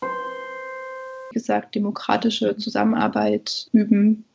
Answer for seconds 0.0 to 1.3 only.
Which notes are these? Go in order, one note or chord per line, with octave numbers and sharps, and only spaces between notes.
C5